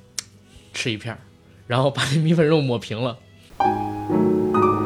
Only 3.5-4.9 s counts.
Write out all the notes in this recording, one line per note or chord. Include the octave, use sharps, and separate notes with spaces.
G5
G#2 G#5
D#3 F#3 A3
G#2 D#6
D6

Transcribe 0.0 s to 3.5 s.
吃一片儿，然后把那米粉肉抹平了，